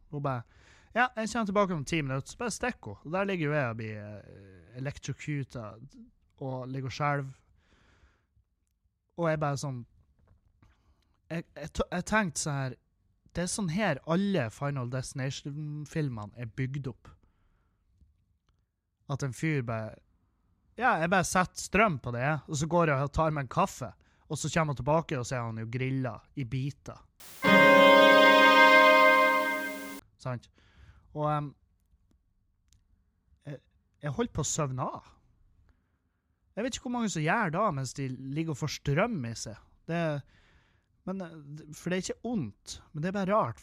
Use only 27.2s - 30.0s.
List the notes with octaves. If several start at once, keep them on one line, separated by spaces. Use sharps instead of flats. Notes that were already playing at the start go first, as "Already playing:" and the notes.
G3 G#3 C#4 D#4 C5 D#5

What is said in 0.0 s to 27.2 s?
Hun bare Ja, jeg kommer tilbake om ti minutter, så bare stikker hun. Og der ligger jo jeg og blir uh, electrocuta og ligger og skjelver. Og jeg bare sånn Jeg, jeg, jeg tenkte sånn her Det er sånn her alle Final Destination-filmene er bygd opp. At en fyr bare Ja, jeg bare setter strøm på det, og så går jeg og tar meg en kaffe. Og så kommer han tilbake, og så er han jo grilla i biter.